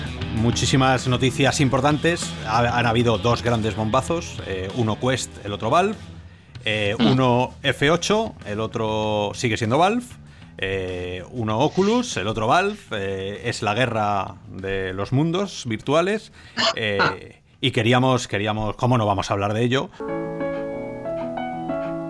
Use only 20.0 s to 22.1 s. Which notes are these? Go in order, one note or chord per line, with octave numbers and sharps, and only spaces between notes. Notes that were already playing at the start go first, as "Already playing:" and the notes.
Already playing: A3 C#4
E3 C#5
E3
C#4 C#5
A3
B2
B2
E3 E5
B3
B3 F#5
E3
C#4 E5
E3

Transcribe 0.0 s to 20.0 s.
muchísimas noticias importantes. han habido dos grandes bombazos, eh, uno Quest, el otro Valve. Eh, mm. Uno F8, el otro sigue siendo Valve. Eh, uno Oculus, el otro Valve. es la guerra de los mundos virtuales. y queríamos, queríamos, ¿cómo no vamos a hablar de ello?